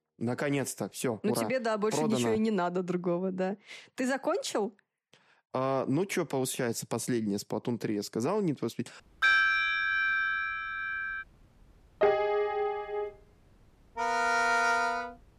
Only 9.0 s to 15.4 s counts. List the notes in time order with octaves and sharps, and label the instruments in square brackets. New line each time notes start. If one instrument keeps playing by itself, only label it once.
[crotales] E6 G6 G#6 D7
[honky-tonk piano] G4 G#4 D#5
[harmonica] B3 A#4 F5